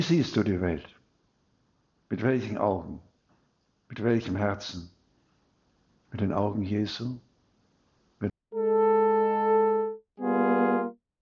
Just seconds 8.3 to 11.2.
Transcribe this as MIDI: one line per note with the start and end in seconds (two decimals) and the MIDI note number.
8.53 9.93 56
8.53 9.93 69
10.20 10.85 55
10.20 10.85 58
10.20 10.85 59
10.20 10.85 65
10.20 10.85 68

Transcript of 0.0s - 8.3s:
siehst du die Welt? Mit welchen Augen? Mit welchem Herzen? Mit den Augen Jesu? mit